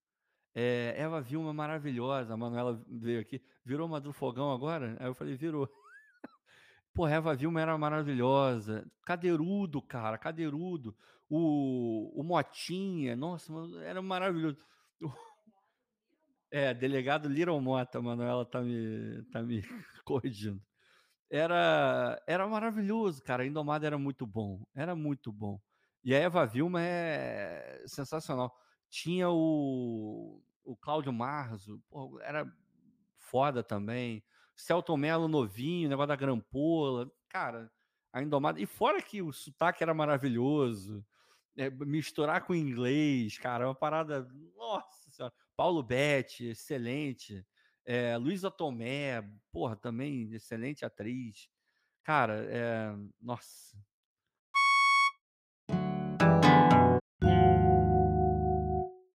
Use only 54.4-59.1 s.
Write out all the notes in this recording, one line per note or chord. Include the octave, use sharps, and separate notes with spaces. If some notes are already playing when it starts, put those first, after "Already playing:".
C#6
D2 F#3
F#2 E3 G3 G#3 G4
D3 F3 B3 G#5
F#2 B2
D#2 G#2 F3 F#4 F5 F#5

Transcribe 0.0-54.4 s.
É, Eva Vilma maravilhosa. A Manuela veio aqui. Virou uma do fogão agora? Aí eu falei, virou. Pô, Eva Vilma era maravilhosa. Cadeirudo, cara, cadeirudo. O, o Motinha, nossa, era maravilhoso. É, delegado Little Mota, Manuela tá me, tá me corrigindo. Era, era maravilhoso, cara. Indomada era muito bom. Era muito bom. E a Eva Vilma é sensacional. Tinha o, o Cláudio Marzo, pô, era foda também. Celton Mello novinho, negócio da grampola. Cara, a Indomada. E fora que o sotaque era maravilhoso. É, misturar com inglês, cara, é uma parada. Nossa senhora. Paulo Betti, excelente. É, Luísa Tomé, porra, também excelente atriz. Cara, é, nossa.